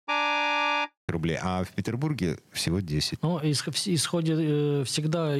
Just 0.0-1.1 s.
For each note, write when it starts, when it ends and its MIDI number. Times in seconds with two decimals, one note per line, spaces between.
0.09 0.84 62
0.09 0.84 80
0.09 0.84 82
0.09 0.84 86